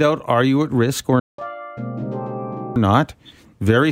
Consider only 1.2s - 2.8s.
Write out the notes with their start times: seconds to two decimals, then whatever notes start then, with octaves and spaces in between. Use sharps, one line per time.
1.38 D5 F5
1.77 B2 G#3 A#3 C4 D5
1.97 C#3 G3 G#3 A#3 C4 D#4
2.12 C#4 G4 A4 C5
2.26 G4
2.52 F#3 D#4